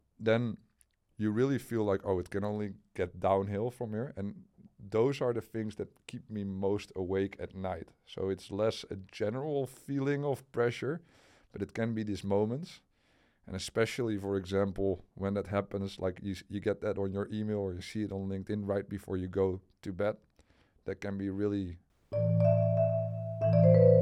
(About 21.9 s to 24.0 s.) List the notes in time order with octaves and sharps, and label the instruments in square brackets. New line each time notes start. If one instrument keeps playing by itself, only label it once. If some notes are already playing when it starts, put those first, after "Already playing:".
[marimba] A2 E3 D5
D5
E5
E5
A2 E3 E5
D5
C5
B4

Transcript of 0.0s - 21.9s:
then you really feel like oh it can only get downhill from here. And those are the things that keep me most awake at night. So it's less a general feeling of pressure but it can be these moments and especially, for example, when that happens, like you, you get that on your email or you see it on LinkedIn right before you go to bed, that can be really,